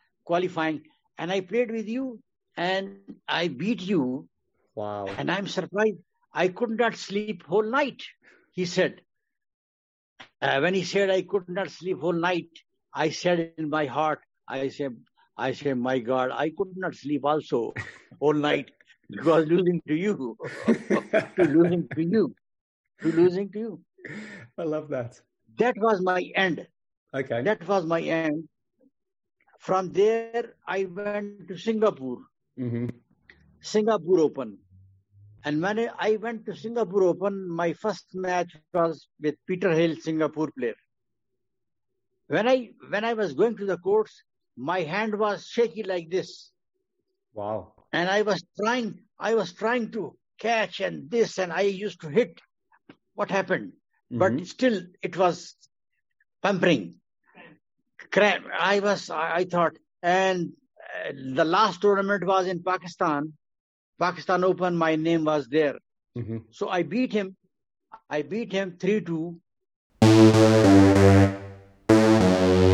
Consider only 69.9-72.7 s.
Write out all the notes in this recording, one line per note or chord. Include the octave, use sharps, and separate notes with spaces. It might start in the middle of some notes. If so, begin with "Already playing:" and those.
A2
A2
G2
G2
A2
F#2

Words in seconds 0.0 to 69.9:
qualifying, and I played with you and I beat you. Wow. And I'm surprised. I could not sleep whole night. He said. Uh, when he said I could not sleep whole night, I said in my heart, I said, I said, my God, I could not sleep also whole night because losing to you, to losing to you, to losing to you. I love that. That was my end. Okay. That was my end. From there, I went to Singapore, mm-hmm. Singapore Open. And when I went to Singapore Open, my first match was with Peter Hill, Singapore player. When I when I was going to the courts, my hand was shaky like this. Wow. And I was trying, I was trying to catch and this, and I used to hit. What happened? Mm-hmm. But still, it was pampering. Cramp. I was, I, I thought, and uh, the last tournament was in Pakistan. Pakistan Open, my name was there. Mm-hmm. So I beat him. I beat him 3 2